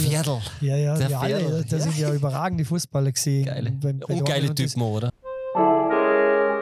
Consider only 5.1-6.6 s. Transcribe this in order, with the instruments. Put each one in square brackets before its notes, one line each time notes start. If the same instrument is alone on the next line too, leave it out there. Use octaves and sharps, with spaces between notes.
[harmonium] C5
[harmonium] D3 G#4 D5 [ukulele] E4 A4 A5
[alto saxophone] G#3 [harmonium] C#4 G4 [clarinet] A#4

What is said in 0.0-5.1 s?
Pferdl. Ja, ja, Der die alle, da ja. sind ja überragende Fußballer gesehen. Geile. Beim- bei Und geile Typen, oder?